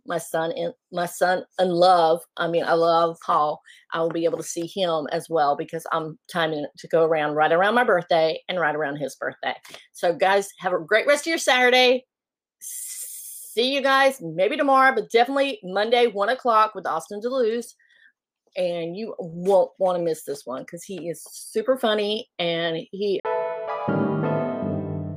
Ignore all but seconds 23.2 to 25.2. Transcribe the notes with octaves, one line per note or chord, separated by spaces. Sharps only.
A4 B4 E5
D5 F5 G#5 B5 D6 D#6
A2 D#3 G3 C#4 D#5 F6
B3 A4 C5 D#5 E5
G2 D#3